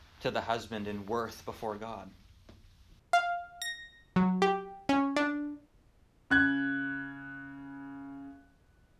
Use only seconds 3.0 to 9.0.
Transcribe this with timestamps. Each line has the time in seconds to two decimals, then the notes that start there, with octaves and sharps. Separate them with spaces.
3.13 F5
3.62 A#6
4.16 F#3
4.42 G4
4.89 C#4
5.16 D4
6.30 C#3 F#6 G#6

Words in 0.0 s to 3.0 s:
to the husband in worth before God.